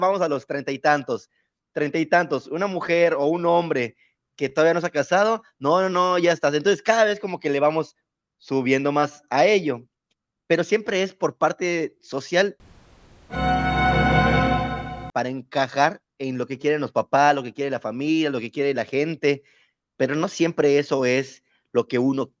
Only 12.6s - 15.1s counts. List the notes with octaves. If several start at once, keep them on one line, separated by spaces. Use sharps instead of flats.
C2 A#2 D#3 C4 F#5